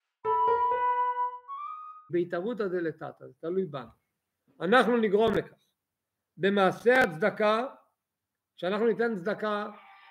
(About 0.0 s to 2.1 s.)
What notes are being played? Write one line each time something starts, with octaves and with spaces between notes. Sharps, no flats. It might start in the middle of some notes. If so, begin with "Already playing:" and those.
A4 B5
A#4
B4
C#6
D6
D#6